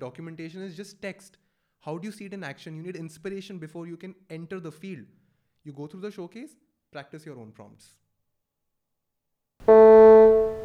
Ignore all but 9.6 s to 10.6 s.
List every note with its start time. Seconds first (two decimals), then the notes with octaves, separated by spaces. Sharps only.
9.68 A3